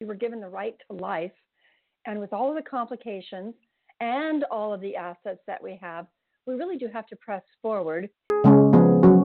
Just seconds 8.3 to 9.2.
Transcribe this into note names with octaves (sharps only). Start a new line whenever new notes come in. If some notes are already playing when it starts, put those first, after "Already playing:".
Already playing: G#4
C#3 G#3 C#4
F3 B3 G#4
F#3 C#4 F#4